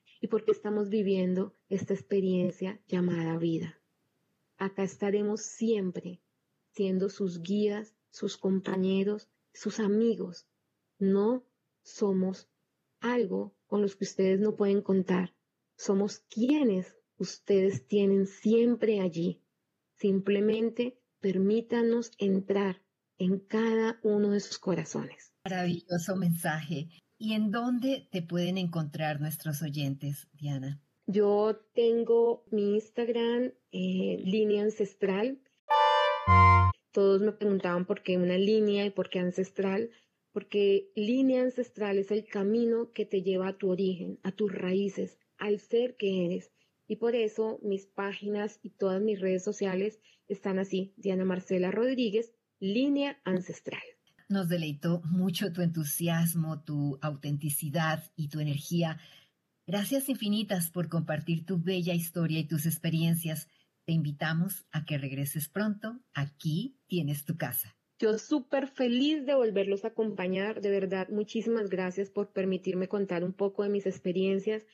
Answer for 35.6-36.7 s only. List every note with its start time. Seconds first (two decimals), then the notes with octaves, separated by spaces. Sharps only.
35.71 B4 C5 D5 A5
36.27 F#2 F4 A#4 C6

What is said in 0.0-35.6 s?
y porque estamos viviendo esta experiencia llamada vida. Acá estaremos siempre siendo sus guías, sus compañeros, sus amigos. No somos algo con los que ustedes no pueden contar. Somos quienes ustedes tienen siempre allí. Simplemente permítanos entrar en cada uno de sus corazones. Maravilloso mensaje. ¿Y en dónde te pueden encontrar nuestros oyentes, Diana? Yo tengo mi Instagram, eh, línea ancestral.